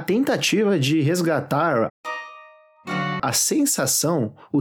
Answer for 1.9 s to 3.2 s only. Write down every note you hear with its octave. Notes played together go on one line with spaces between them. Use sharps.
D#5 A#5 D6
D3 F#3 F#4 D5 F5 F#5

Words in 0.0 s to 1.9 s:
tentativa de resgatar